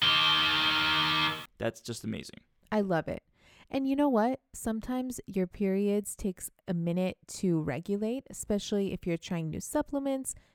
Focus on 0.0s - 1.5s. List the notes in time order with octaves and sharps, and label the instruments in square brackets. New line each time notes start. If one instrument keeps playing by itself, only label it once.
[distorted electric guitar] D#3 G4